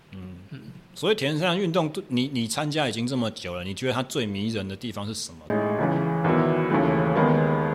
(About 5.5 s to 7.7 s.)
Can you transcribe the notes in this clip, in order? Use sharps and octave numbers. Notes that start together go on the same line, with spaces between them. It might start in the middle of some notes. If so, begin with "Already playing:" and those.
Already playing: A1 A2 G#3 D#4 G#4
C#2 C#3 E3
E2 D#3 F#3 B3 E4
D#2 C#3 E3 A3
D#2 D#3 G#3 B3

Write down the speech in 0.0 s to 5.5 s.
嗯嗯，所以铁人三项运动，你你参加已经这么久了，你觉得它最迷人的地方是什么？